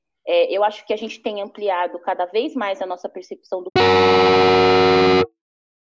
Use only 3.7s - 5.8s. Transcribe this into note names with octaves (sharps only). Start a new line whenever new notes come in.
F#4 A#4